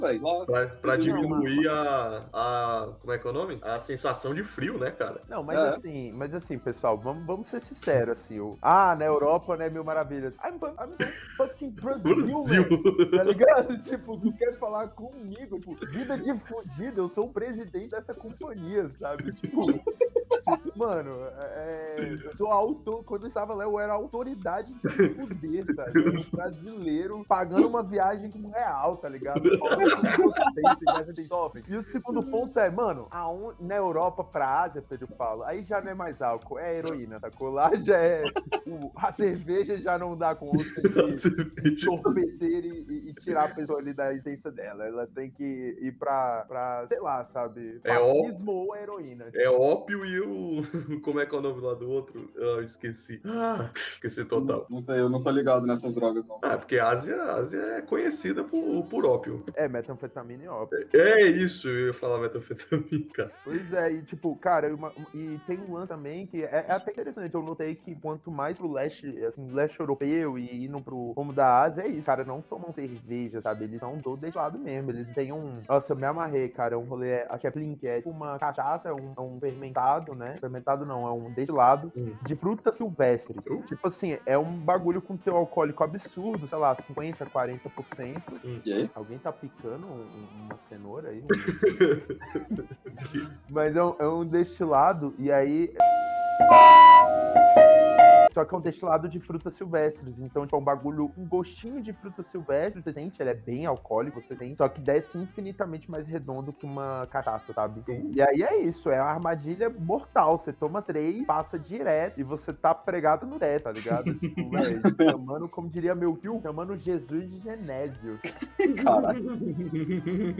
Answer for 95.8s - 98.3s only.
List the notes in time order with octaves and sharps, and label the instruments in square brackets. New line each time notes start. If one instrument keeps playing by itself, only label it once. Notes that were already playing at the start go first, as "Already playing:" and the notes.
Already playing: [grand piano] F5
F5
[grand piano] D#5 F#5 [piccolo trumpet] B5
[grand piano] F5
D#5
F5